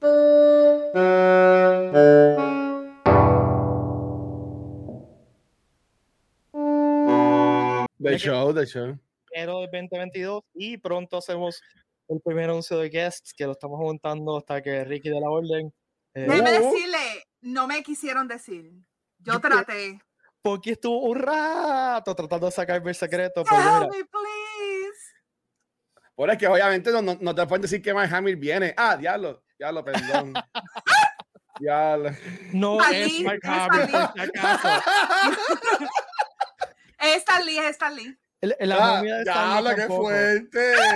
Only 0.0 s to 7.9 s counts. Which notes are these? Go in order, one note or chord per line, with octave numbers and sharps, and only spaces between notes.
D4
F#3
D3
C#4
E2 G2 B2
D4
B2